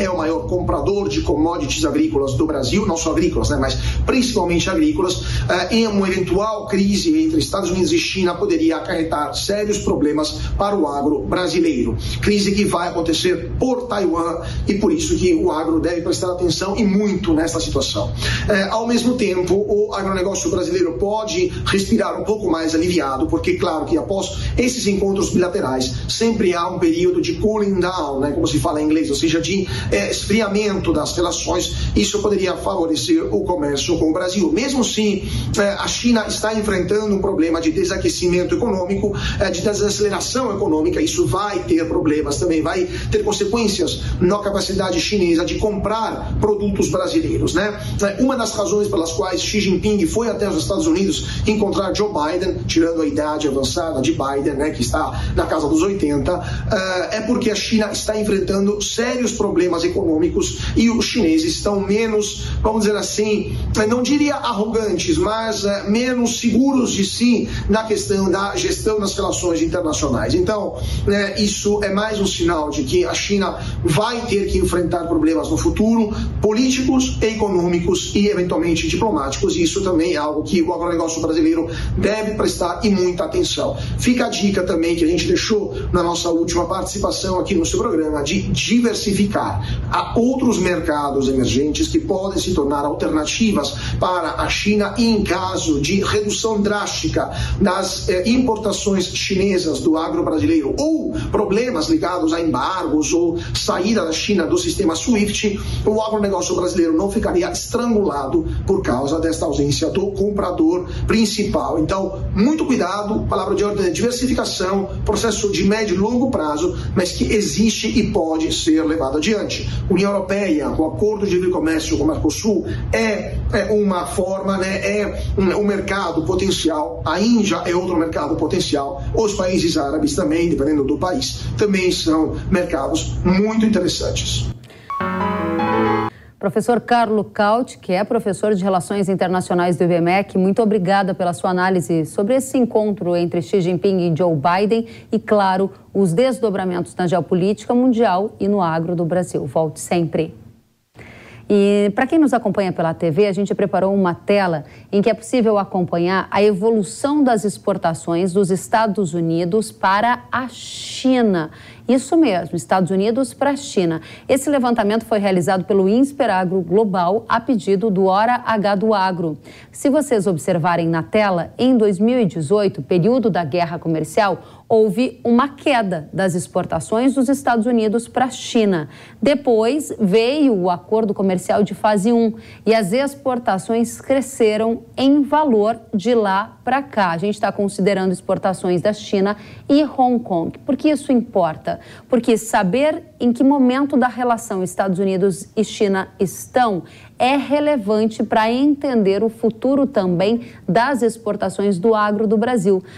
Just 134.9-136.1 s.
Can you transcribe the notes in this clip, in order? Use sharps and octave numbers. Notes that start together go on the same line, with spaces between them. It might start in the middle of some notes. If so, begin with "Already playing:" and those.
Already playing: C#6
F#2
G#3 B5
E3
A2 G#5
B4
A4
A2
G#4